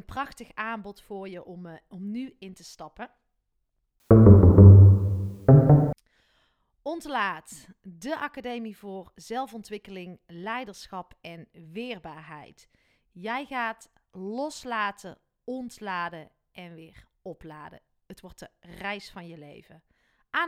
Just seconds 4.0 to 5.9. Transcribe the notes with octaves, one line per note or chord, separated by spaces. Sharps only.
A2
G2
F2
G2
C3
D3
D3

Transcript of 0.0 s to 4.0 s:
prachtig aanbod voor je om, om nu in te stappen.